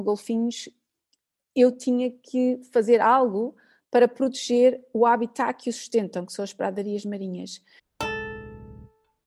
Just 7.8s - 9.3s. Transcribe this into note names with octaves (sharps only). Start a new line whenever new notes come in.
D1 B1 G#3 A4